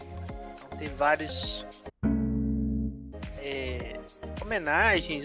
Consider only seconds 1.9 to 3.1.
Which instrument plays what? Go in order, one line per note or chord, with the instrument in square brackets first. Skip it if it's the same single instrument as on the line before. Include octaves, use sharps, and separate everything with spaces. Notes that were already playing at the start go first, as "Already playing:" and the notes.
[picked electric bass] C2 A3 C#4